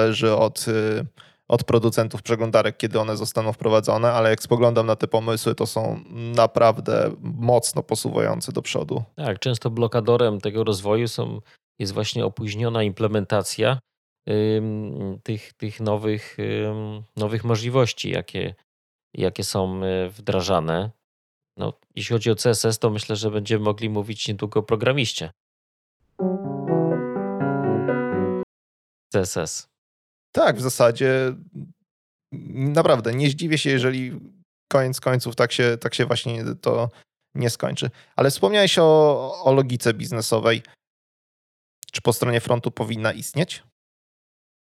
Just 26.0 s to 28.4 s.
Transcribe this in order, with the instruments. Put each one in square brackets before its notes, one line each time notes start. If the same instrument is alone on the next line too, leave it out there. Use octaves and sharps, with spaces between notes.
[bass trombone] F#3 [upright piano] G3
[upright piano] C#3
[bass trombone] E3 [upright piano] F#4
[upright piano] B3
G3
C#3
[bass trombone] A2 [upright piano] F#4
[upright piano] B3
[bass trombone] G2 [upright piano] F#3